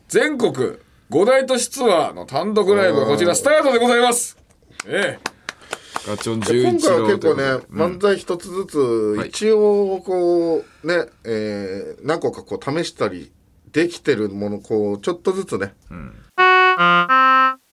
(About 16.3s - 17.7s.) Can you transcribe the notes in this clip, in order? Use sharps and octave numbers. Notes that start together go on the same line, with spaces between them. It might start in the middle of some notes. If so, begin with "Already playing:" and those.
F#4
F3
C4